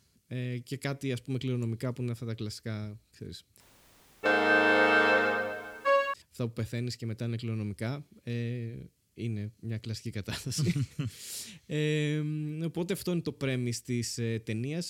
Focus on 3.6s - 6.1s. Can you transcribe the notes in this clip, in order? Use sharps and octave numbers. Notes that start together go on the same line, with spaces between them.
G#2 A#3 D#4 A4 C5
C#5